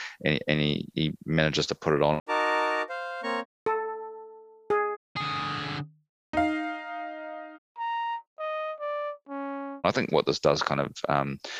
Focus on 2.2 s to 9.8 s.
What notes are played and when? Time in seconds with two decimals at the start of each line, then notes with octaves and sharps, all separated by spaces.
2.28 D#4 F#4 A#4 A5 A#5 D6
2.89 C5 F5
3.23 A#3 C4 C#5 A#5 C#6
3.66 A4
4.70 G#4
5.16 D3 G#4
6.33 D#4 F5
7.78 A#5
8.39 D#5
8.80 D5
9.29 C#4